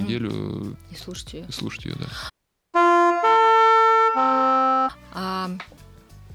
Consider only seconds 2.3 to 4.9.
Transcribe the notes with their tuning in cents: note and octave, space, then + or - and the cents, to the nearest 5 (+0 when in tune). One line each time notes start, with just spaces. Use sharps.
F4 -15
A4 +35
C4 +5